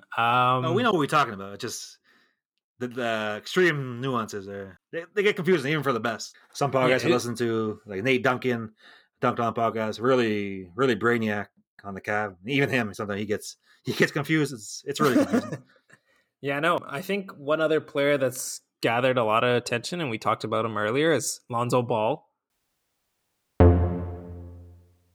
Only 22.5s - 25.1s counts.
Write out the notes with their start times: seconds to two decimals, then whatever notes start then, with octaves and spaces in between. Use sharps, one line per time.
23.60 F2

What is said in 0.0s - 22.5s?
Um, oh, we know what we're talking about. It's just the, the extreme nuances are they, they, get confusing even for the best. Some podcasts yeah, I listen to, like Nate Duncan, Dunked On podcast, really really brainiac on the cab. Even him, sometimes he gets he gets confused. It's it's really confusing. yeah, no. I think one other player that's gathered a lot of attention, and we talked about him earlier, is Lonzo Ball.